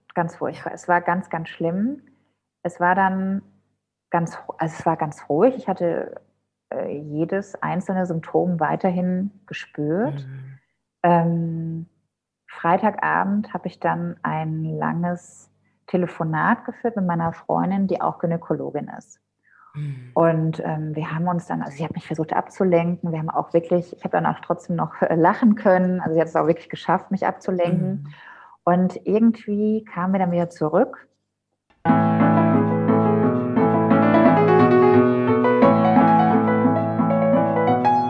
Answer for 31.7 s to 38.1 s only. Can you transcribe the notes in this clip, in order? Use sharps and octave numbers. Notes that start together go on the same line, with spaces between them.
A2 E3
A2 E3 D4
E4
A2 E3 G#4
B4
A2 E3 A4
G#4
B2
A2 E3 A4
E4
A2 E3 C#4
D4
E4
A2 E3 E4
G#4
F#4
B2 F#4
F#4
G#4
B2
B2 A4
B4
A2 E3 C#5
F#5
A2 E3 G#5
G#5
F#5
A2 E3 A4
B4
A2 E3
E5
A2 E3
C#5
C#5
A2 E3 D5
B4
B2 F#5
G#5